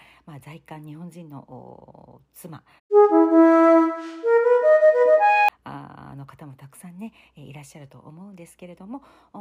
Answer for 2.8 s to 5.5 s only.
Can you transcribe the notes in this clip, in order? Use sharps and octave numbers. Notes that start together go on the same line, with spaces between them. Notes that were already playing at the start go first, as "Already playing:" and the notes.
G#4
E4
E4
A#4
B4
D#5
D#5
B4
D#5
G#5